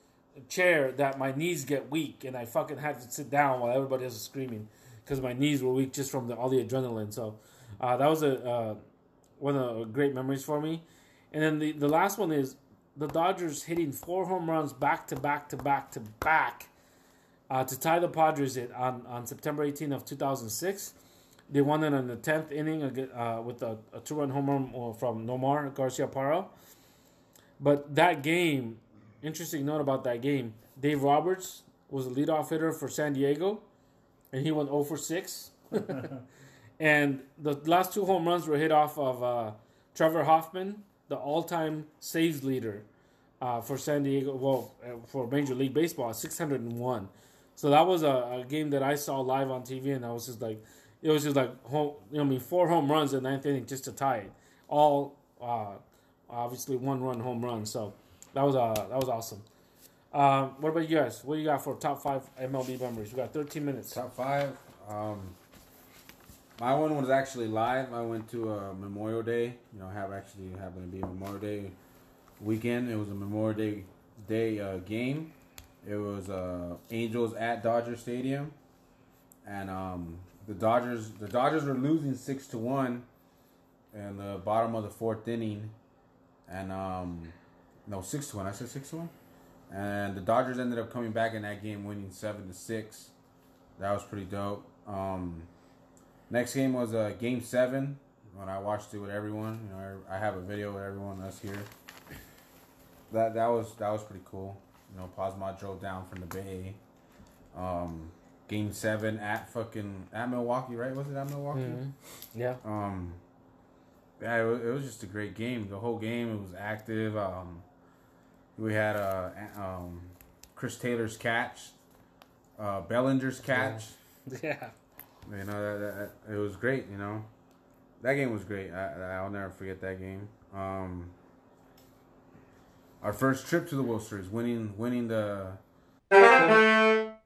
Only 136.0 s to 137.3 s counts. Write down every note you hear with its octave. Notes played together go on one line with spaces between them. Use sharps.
G3
A#3
C4
E3
A3